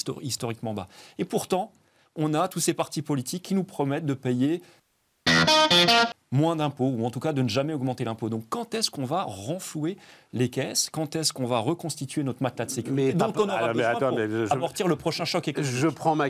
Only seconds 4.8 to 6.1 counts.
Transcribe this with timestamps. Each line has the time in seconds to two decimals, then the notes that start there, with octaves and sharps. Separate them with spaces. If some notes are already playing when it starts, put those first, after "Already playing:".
5.27 E2
5.48 D#4
5.71 F3
5.88 A#3